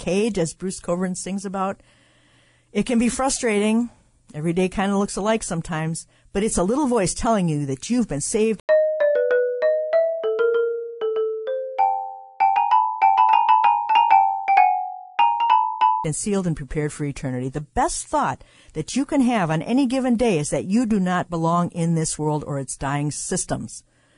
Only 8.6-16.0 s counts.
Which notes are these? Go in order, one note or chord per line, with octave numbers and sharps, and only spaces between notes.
D#5
D5
B4
B4
D#5
E5
A4
A#4
A#4
A4
A4
C5
G5 A5
G5 A5
G#5 A#5
A5 B5
G5 A5
A5 B5
A5
G#5 A#5
A5 B5
G#5 A#5
A5
G#5 A#5
G5 A5
G5
F#5 G#5
G#5 A#5
A#5
A5 B5
A5 B5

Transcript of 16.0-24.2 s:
and sealed and prepared for eternity. The best thought that you can have on any given day is that you do not belong in this world or its dying systems.